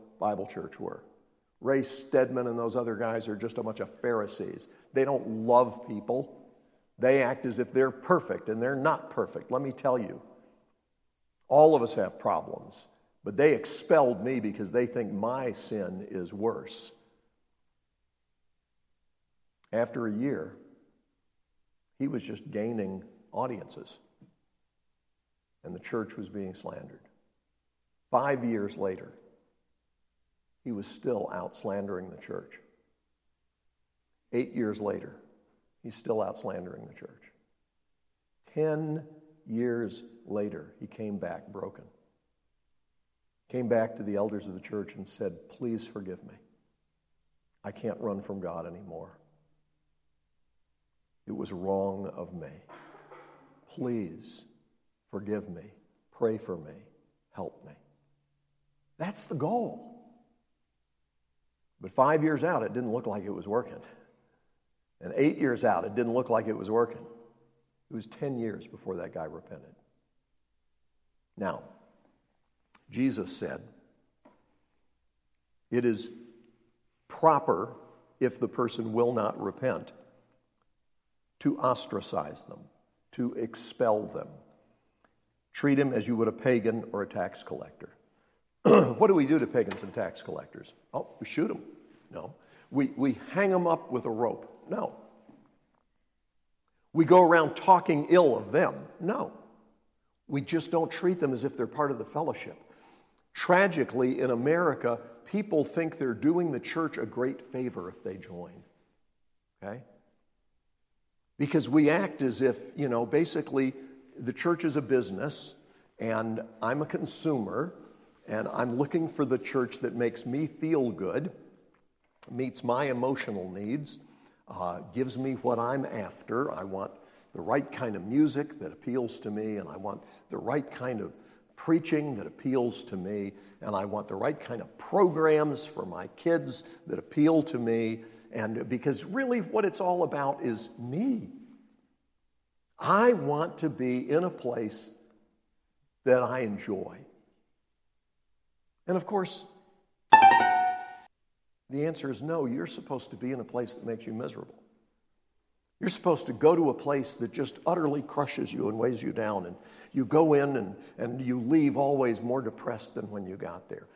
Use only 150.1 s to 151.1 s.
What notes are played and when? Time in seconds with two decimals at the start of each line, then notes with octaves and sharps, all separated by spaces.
150.13 A5
150.22 G5
150.31 A#5
150.40 F#5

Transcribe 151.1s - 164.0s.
the answer is no, you're supposed to be in a place that makes you miserable. You're supposed to go to a place that just utterly crushes you and weighs you down, and you go in and, and you leave always more depressed than when you got there.